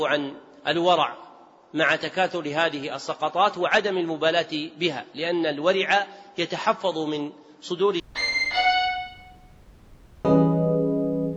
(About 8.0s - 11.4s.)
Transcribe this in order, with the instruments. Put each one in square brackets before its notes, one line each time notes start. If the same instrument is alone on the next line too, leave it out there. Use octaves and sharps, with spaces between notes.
[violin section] C7
F#5
[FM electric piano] E3 G3 C#4 G#4 B4 D#5